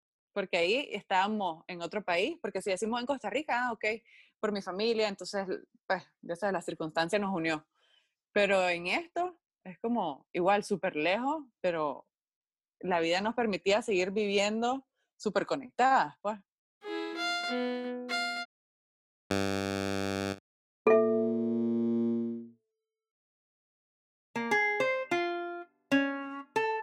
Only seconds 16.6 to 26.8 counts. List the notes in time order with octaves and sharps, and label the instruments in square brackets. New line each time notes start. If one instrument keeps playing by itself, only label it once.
[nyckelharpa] E4 G#4
F5
B3
F5
[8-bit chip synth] G2
[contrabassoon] A#2 [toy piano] A4 E5
[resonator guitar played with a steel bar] A#3
G#4
C5
F4
C#4
A4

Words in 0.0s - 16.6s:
porque ahí estábamos en otro país, porque si decimos en Costa Rica, ah, ok, por mi familia, entonces, pues, ya sabes, la circunstancia nos unió. Pero en esto es como igual, súper lejos, pero la vida nos permitía seguir viviendo súper conectadas, pues.